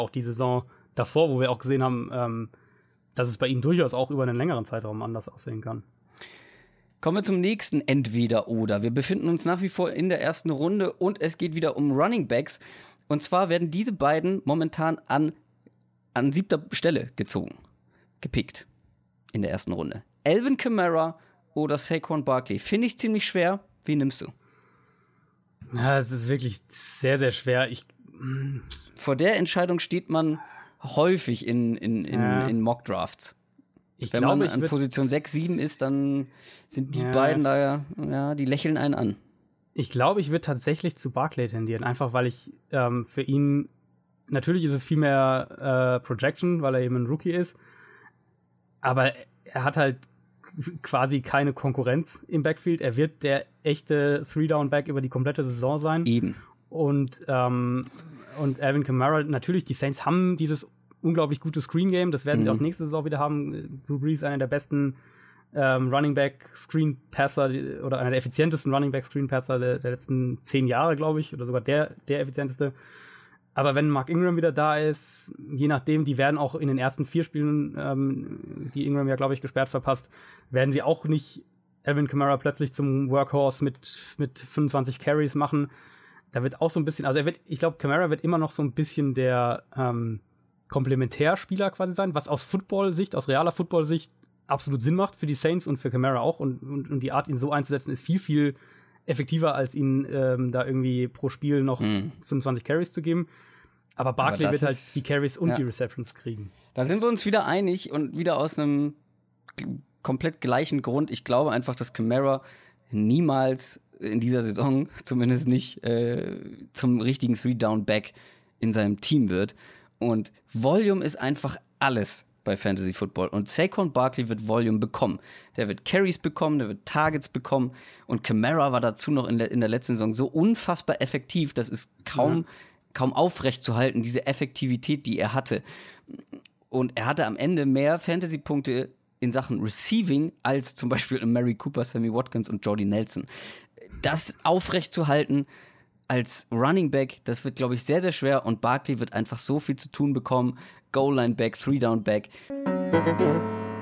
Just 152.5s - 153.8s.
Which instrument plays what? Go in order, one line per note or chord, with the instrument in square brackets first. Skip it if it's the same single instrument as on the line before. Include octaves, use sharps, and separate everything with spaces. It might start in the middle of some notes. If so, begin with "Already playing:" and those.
Already playing: [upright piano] C#4
F#3
[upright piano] G#2 [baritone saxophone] E3
[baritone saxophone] E3
[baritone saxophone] F#3 [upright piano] A3
[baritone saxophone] D3
E3